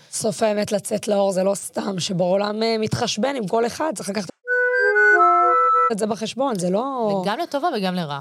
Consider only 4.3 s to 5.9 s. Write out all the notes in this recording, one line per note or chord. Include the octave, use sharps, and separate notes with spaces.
B4 F#6
G6
G#4
F#6
F4
E6
B4
B4